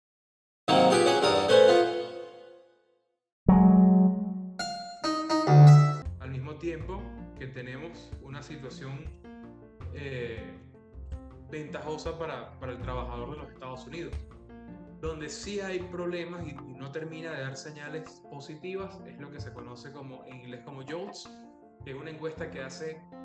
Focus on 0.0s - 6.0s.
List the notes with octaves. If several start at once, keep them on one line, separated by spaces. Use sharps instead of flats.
G#2 C3 D#3 F#3 A#3
F4 G4 G#4 B4 D6
C#4 F#4 G#4
E2 G2 A#4 D5 D#6
A3 C#4 B4 C5 G#5
B3 F4
F#3 G#3
F5
D#4
D#4
D2
E5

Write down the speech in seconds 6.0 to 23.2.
al mismo tiempo que tenemos una situación eh, ventajosa para, para, el trabajador de los Estados Unidos. Donde sí hay problemas y, no termina de dar señales positivas es lo que se conoce como en inglés como JOLTS, que es una encuesta que hace